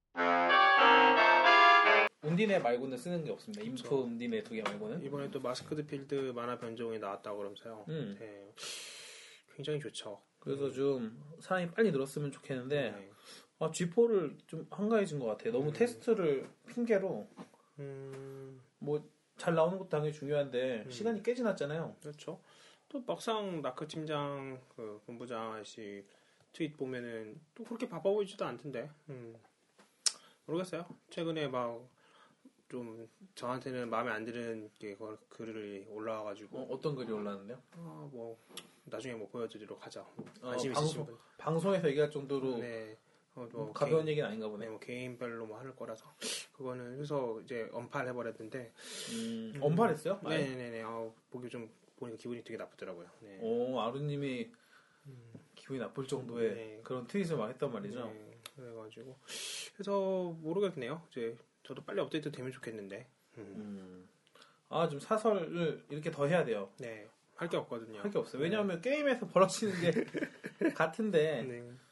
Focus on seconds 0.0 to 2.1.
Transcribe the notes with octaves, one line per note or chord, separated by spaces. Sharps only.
F2
G4 C#5 D5
D3 D#3 A#3 C4 C#4
F2 F3 D#4 C5 C#5 E5
E4 F4 G4 G#4 F5
A2 G#3